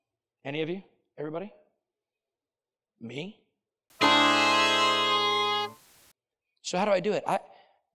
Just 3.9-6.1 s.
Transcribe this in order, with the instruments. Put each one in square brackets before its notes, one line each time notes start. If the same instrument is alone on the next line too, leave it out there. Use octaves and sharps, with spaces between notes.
[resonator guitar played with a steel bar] A2 D4 A5 [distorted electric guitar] G#4 [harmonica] C5 D#5 E5 [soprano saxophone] C6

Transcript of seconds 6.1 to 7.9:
So how do I do it? I,